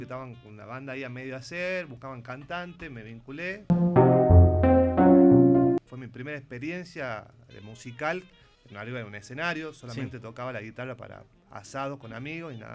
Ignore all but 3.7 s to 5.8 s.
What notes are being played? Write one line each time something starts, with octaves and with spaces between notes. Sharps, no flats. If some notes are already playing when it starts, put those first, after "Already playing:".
Already playing: F3
C3 D#4 F#4
F2
C4
F#3 C#4 F4
C3
F4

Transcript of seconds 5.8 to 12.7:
Fue mi primera experiencia de musical, en arriba de un escenario, solamente tocaba la guitarra para asados con amigos y nada